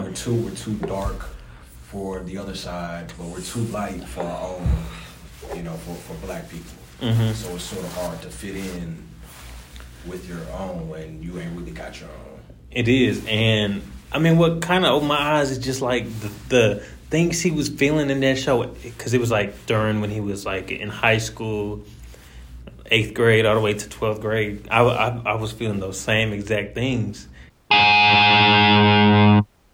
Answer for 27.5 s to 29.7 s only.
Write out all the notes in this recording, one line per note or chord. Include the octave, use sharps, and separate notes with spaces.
G#2 G#4